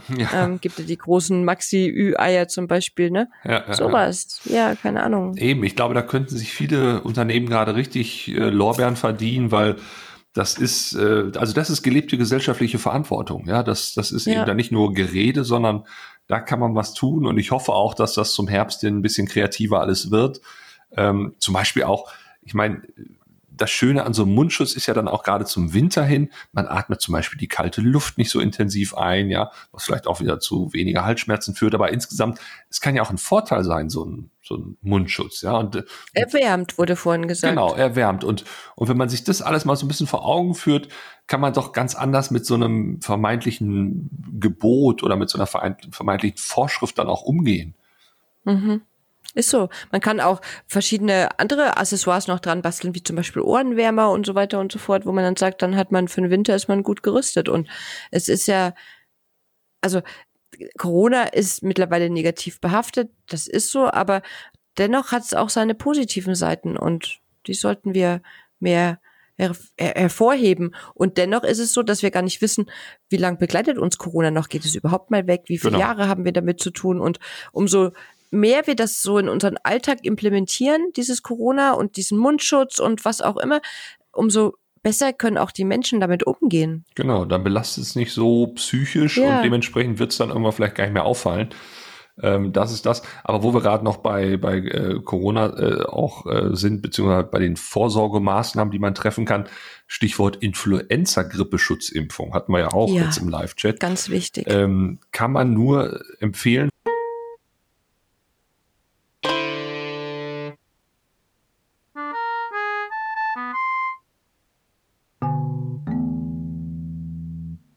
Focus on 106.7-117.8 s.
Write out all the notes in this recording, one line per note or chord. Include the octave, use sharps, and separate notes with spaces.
A#4
D3 E4 C5
D4
A#4
G#4
A5
A5
B3
C6
B2 D3 G#5
E2 A3 B3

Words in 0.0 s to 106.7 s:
Ja. Ähm, gibt ja die großen Maxi-Ü-Eier zum Beispiel, ne? Ja, ja, Sowas. Ja. ja, keine Ahnung. Eben, ich glaube, da könnten sich viele Unternehmen gerade richtig äh, Lorbeeren verdienen, weil das ist, äh, also das ist gelebte gesellschaftliche Verantwortung. Ja, das, das ist eben da nicht nur Gerede, sondern da kann man was tun. Und ich hoffe auch, dass das zum Herbst ein bisschen kreativer alles wird. Ähm, zum Beispiel auch, ich meine, das Schöne an so einem Mundschutz ist ja dann auch gerade zum Winter hin, man atmet zum Beispiel die kalte Luft nicht so intensiv ein, ja, was vielleicht auch wieder zu weniger Halsschmerzen führt, aber insgesamt, es kann ja auch ein Vorteil sein, so ein, so ein Mundschutz, ja. Und, erwärmt, wurde vorhin gesagt. Genau, erwärmt. Und, und wenn man sich das alles mal so ein bisschen vor Augen führt, kann man doch ganz anders mit so einem vermeintlichen Gebot oder mit so einer vermeintlichen Vorschrift dann auch umgehen. Mhm. Ist so. Man kann auch verschiedene andere Accessoires noch dran basteln, wie zum Beispiel Ohrenwärmer und so weiter und so fort, wo man dann sagt, dann hat man für den Winter ist man gut gerüstet. Und es ist ja, also Corona ist mittlerweile negativ behaftet, das ist so, aber dennoch hat es auch seine positiven Seiten und die sollten wir mehr her hervorheben. Und dennoch ist es so, dass wir gar nicht wissen, wie lange begleitet uns Corona noch? Geht es überhaupt mal weg? Wie viele genau. Jahre haben wir damit zu tun? Und umso mehr wir das so in unseren Alltag implementieren, dieses Corona und diesen Mundschutz und was auch immer, umso besser können auch die Menschen damit umgehen. Genau, dann belastet es nicht so psychisch ja. und dementsprechend wird es dann irgendwann vielleicht gar nicht mehr auffallen. Ähm, das ist das. Aber wo wir gerade noch bei, bei äh, Corona äh, auch äh, sind, beziehungsweise bei den Vorsorgemaßnahmen, die man treffen kann, Stichwort Influenza-Grippeschutzimpfung hatten wir ja auch ja, jetzt im Live-Chat. Ganz wichtig. Ähm, kann man nur empfehlen,